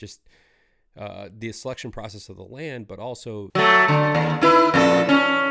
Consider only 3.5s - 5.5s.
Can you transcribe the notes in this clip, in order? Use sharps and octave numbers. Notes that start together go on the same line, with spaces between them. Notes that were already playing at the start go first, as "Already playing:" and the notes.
F#3 A3
D3
D#2
D#4 E4 B4
F2 A#2 A4
C#4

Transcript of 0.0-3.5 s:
just uh, the selection process of the land, but also